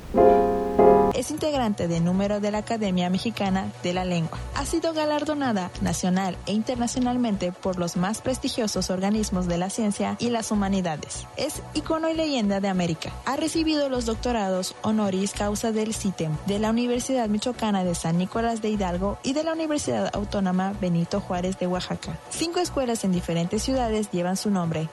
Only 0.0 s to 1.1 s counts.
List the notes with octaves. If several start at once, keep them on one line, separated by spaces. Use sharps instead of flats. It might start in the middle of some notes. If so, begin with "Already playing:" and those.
G3 C4 F4 G#4
G3 C4 F4 G#4